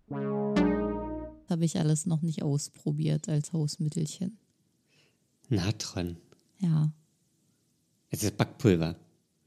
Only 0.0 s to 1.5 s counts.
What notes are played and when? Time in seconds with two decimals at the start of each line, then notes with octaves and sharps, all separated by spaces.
0.11 C#3 G#3
0.56 A#1 F#3 D4 D#4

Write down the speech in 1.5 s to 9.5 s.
habe ich alles noch nicht ausprobiert als Hausmittelchen. Natron. Ja. Also Backpulver.